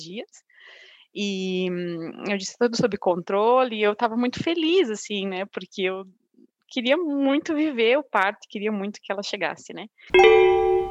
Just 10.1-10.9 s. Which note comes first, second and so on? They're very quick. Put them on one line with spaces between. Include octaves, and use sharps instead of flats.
F#4 G5 A4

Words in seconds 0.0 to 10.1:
dias, e hum, eu disse tudo sob controle, e eu estava muito feliz, assim, né, porque eu queria muito viver o parto, queria muito que ela chegasse, né?